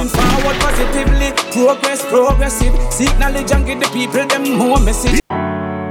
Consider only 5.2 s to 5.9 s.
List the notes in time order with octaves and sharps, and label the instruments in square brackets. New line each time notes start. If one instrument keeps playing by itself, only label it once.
[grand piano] F#2 D3 F#3 A3 G5 B5